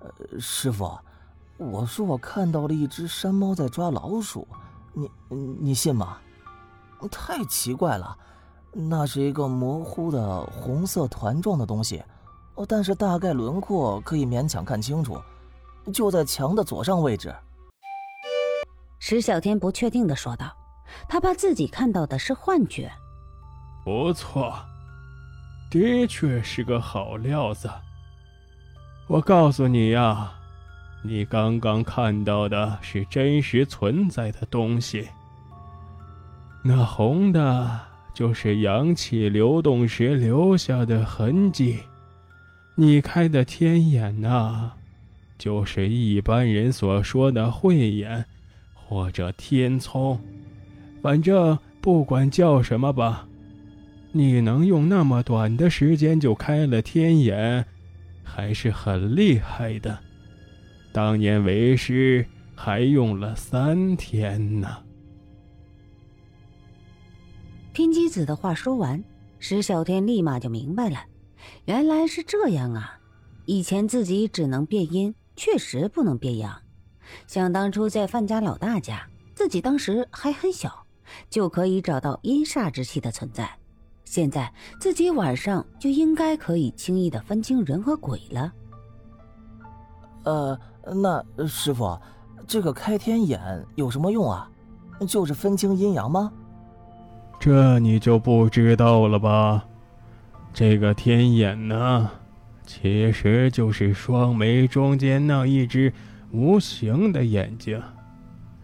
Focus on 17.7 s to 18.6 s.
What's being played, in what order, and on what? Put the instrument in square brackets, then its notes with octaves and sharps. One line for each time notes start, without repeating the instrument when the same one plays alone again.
[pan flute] G5
[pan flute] B4 [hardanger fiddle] D5